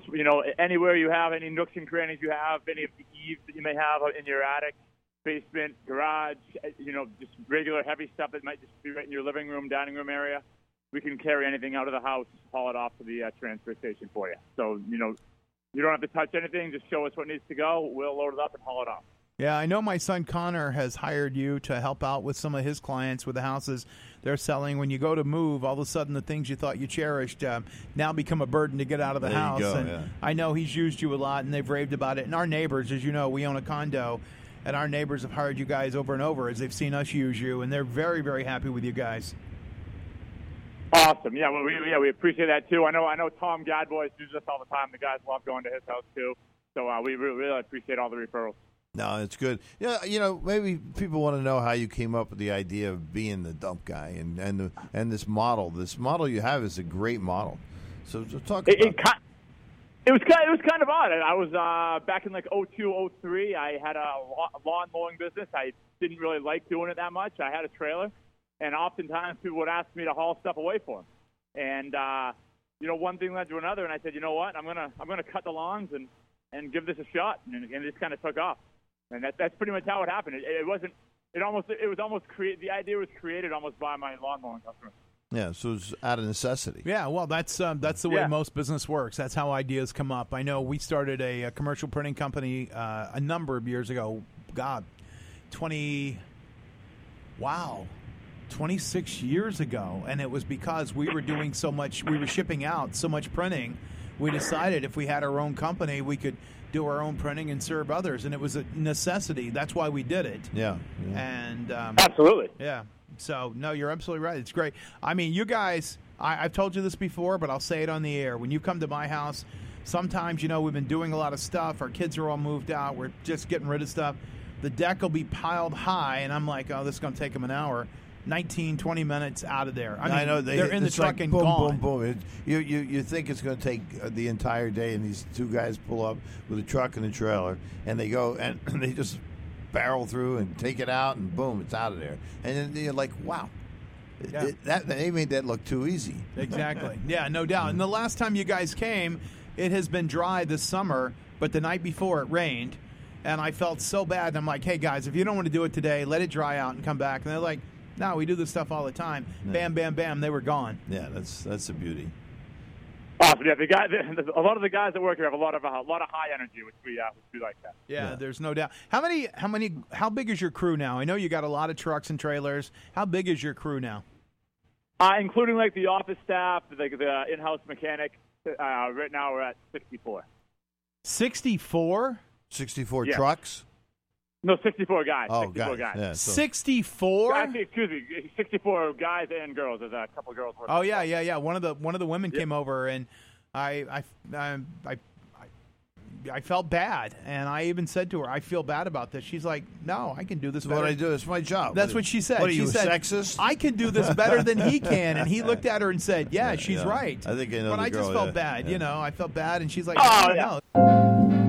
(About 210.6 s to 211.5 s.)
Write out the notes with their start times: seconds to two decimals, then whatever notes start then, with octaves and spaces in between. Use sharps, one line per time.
210.75 A2 G3 C4 C5 F5
211.17 A2 G3 C4